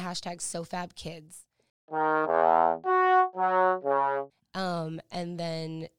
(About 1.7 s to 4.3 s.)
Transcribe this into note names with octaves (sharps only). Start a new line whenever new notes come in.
D#3
E2
F#4
F#3
C#3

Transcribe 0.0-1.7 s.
hashtag SoFabKids.